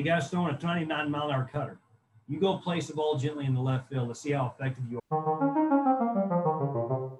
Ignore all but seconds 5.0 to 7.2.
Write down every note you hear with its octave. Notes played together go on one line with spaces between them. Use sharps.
D#3
D#3
C#4
D#4
C#4
C4
A#3
G3
F3
D#3
C#3
A#2
C3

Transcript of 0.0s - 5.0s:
The guy's throwing a 29 mile an hour cutter. You go place the ball gently in the left field to see how effective you